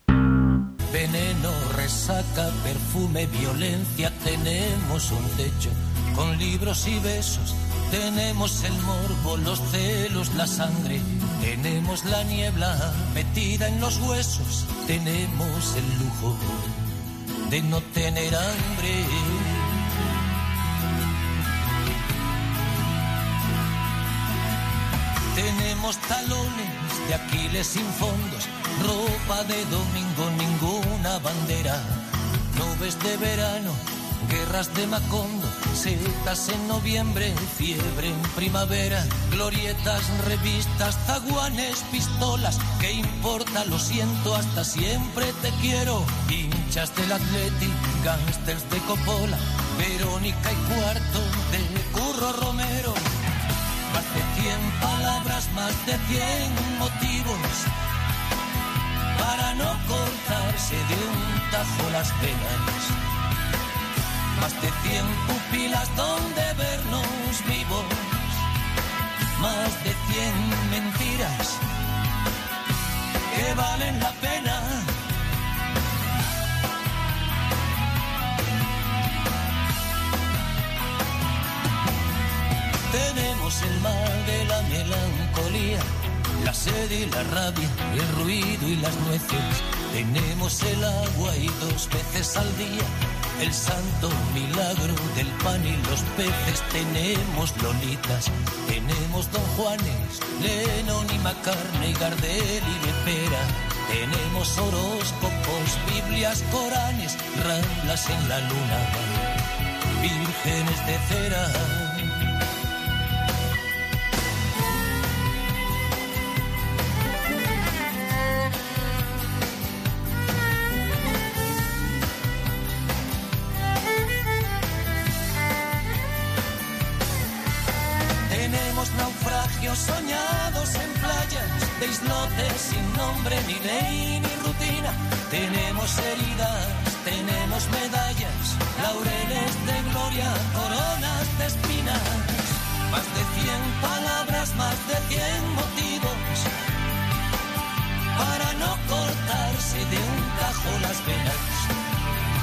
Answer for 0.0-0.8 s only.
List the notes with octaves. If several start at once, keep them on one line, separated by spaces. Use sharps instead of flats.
C2